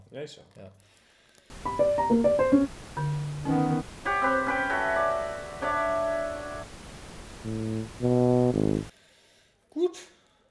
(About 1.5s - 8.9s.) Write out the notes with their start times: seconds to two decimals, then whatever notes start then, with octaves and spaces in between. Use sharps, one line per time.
1.65 B5
1.79 D5
1.98 A#5
2.10 A#3
2.24 D5
2.39 C5
2.52 C#4
2.97 D3
3.45 D#3 B3 C#4
4.05 G4 C#5 F#5
4.22 C4 B4 C5
4.46 C#4 B4 G5
4.69 F#4 A4 C#5 E5
4.96 D5
5.62 D4 C#5 D5 E5
7.44 A2
8.02 B2
8.53 G#1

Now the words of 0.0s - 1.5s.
Ja, ich auch.